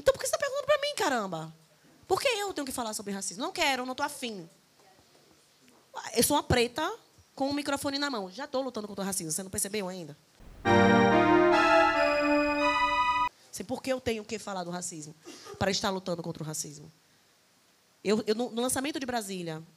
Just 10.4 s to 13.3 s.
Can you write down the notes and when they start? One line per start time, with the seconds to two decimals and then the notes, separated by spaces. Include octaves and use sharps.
10.64 G2 A#2 A#3 G5 A#6
11.10 D#4 F4
11.51 E5 G#5 A5 E6 F6
11.94 D4 D#7
12.57 B5 D#6